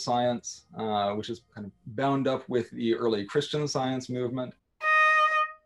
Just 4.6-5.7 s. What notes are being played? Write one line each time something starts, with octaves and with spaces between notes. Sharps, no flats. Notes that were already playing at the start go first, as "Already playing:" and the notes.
D#5